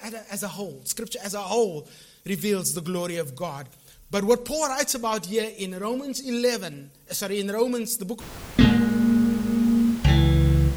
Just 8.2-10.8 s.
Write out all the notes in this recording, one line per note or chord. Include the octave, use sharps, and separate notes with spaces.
A#2 G#3 A#3
C#2 E3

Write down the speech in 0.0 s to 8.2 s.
as a whole, Scripture as a whole reveals the glory of God. But what Paul writes about here in Romans 11, eh, sorry, in Romans, the book